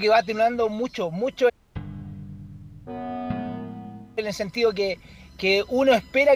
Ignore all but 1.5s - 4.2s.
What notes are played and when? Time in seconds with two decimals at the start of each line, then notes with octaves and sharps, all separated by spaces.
1.75 D#1 G2 D3
2.87 F#2 B3
3.30 A2 F3 G#3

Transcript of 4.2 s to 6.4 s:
en el sentido que, que uno espera